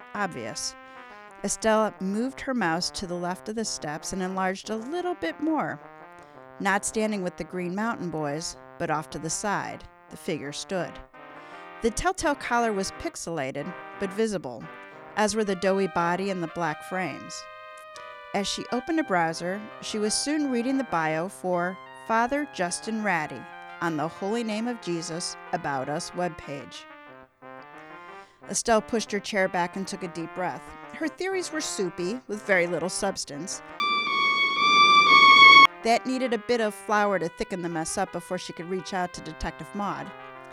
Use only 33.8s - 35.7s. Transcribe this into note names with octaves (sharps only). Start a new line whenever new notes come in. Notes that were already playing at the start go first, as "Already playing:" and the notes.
Already playing: D6
C#6
D6
C#6